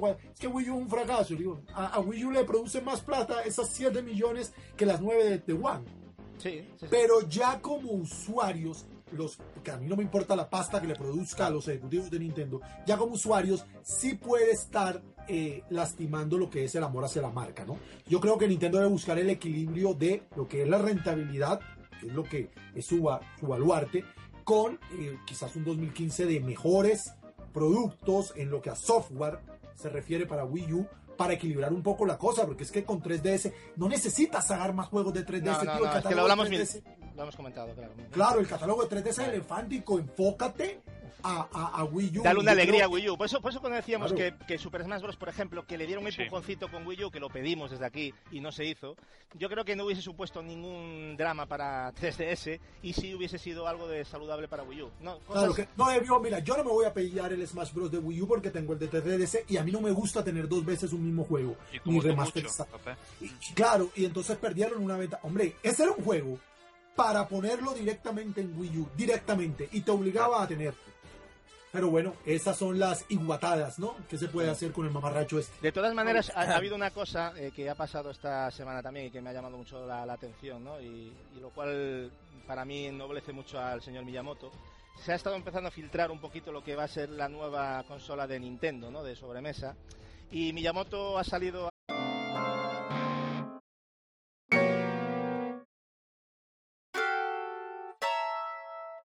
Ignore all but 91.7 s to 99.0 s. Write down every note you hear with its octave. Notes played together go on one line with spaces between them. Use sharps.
C3 A3 B3 D4 F5 F#5
G#3 C#4 A4 C5
D3 A#3 C4 G#4
B2 F3 A#3 B3 G4 C#5 A#6 C#7
F#4 G4 A4 F5
C#5 E5 A5 A#5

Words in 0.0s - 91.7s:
"Juan, es que Wii U es un fracaso. Digo, a, a Wii U le produce más plata esas 7 millones que las 9 de, de One. Sí, sí, sí. Pero ya como usuarios, los, que a mí no me importa la pasta que le produzca a los ejecutivos de Nintendo, ya como usuarios sí puede estar eh, lastimando lo que es el amor hacia la marca, ¿no? Yo creo que Nintendo debe buscar el equilibrio de lo que es la rentabilidad, que es lo que es su, su baluarte, con eh, quizás un 2015 de mejores productos en lo que a software se refiere para Wii U para equilibrar un poco la cosa, porque es que con 3DS no necesitas sacar más juegos de 3DS, No, no, tío, el es que lo hablamos de mil, 3DS lo hemos comentado, claro. Claro, el catálogo de 3DS es elefántico, enfócate a, a, a Wii U. Dale una alegría a creo que- Wii U. Por eso, por eso cuando decíamos Claro. que, que Super Smash Bros., por ejemplo, que le dieron un Sí. empujoncito con Wii U, que lo pedimos desde aquí y no se hizo, yo creo que no hubiese supuesto ningún drama para 3DS y sí hubiese sido algo de saludable para Wii U. No, Claro cosas- que, no, eh, yo, mira, yo no me voy a pillar el Smash Bros. de Wii U porque tengo el de 3DS y a mí no me gusta tener dos veces un mismo juego. Y Ni como tú mucho, y claro, y entonces perdieron una venta. Hombre, ese era un juego para ponerlo directamente en Wii U, directamente, y te obligaba a tener. Pero bueno, esas son las iguatadas, ¿no? ¿Qué se puede hacer con el mamarracho este? De todas maneras, ha, ha habido una cosa eh, que ha pasado esta semana también y que me ha llamado mucho la, la atención, ¿no? Y, y lo cual para mí ennoblece mucho al señor Miyamoto. Se ha estado empezando a filtrar un poquito lo que va a ser la nueva consola de Nintendo, ¿no? De sobremesa. Y Miyamoto ha salido